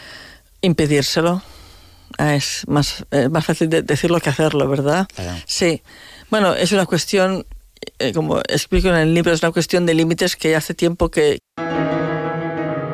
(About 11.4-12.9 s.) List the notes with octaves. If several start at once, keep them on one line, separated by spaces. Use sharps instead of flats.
E3 E4
C#4
D#3 D#4
E3 E4
E3 E4
E3 E4
E3 E4
D#3 D#4
C#3 C#4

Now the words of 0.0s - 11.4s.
impedírselo. Ah, es más, eh, más fácil de decirlo que hacerlo, ¿verdad? Sí. Bueno, es una cuestión, eh, como explico en el libro, es una cuestión de límites que hace tiempo que,